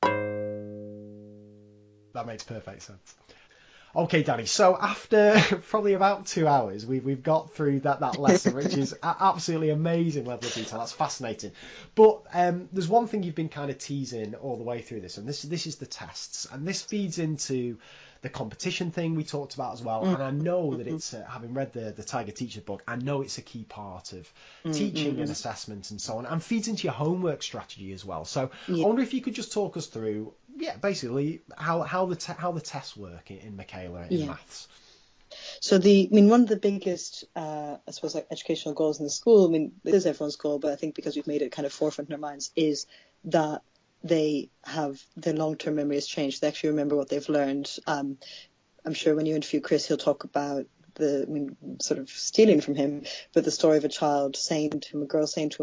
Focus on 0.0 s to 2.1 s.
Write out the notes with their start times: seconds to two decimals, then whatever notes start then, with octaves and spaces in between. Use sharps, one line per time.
0.03 G#2 C5 C#5 B5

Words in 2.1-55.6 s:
That makes perfect sense. Okay, Danny. So after probably about two hours, we've we've got through that that lesson, which is absolutely amazing level of detail. That's fascinating. But um, there's one thing you've been kind of teasing all the way through this, and this this is the tests, and this feeds into the competition thing we talked about as well. Mm. And I know that it's uh, having read the the Tiger Teacher book, I know it's a key part of mm, teaching and assessment and so on, and feeds into your homework strategy as well. So yeah. I wonder if you could just talk us through, yeah, basically how how the te- how the tests work in, in Michaela in yeah. maths. So the, I mean, one of the biggest, uh, I suppose, like educational goals in the school. I mean, it is everyone's goal, but I think because we've made it kind of forefront in our minds, is that they have their long-term memory has changed. They actually remember what they've learned. Um, I'm sure when you interview Chris, he'll talk about the, I mean, sort of stealing from him, but the story of a child saying to him, a girl saying to